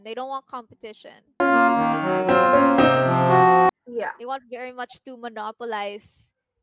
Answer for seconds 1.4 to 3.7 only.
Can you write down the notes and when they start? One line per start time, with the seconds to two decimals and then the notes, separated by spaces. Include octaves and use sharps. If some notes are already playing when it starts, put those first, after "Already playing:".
Already playing: C#4 F4
1.51 A#3
1.77 D#3
2.03 F#3
2.28 C4 F4
2.53 A#3 C#4
2.78 C3 C4 D#4
3.05 F3
3.29 F#4